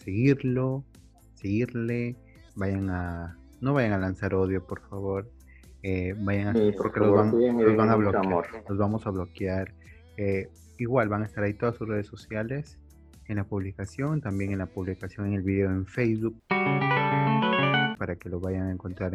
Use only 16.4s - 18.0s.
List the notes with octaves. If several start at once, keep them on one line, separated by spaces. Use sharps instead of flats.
G3 F#4
C#3
C#3 G4
B4
G3 A4
C#3
A3
F#3 B4
C#5
C#3 D5
A3 F#5